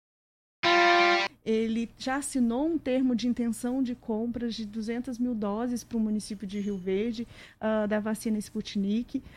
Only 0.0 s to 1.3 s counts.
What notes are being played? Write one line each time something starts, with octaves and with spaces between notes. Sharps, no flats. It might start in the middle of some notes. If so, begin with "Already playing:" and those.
G3 F4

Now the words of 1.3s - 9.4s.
ele já assinou um termo de intenção de compras de 200 mil doses para o município de Rio Verde uh, da vacina Sputnik.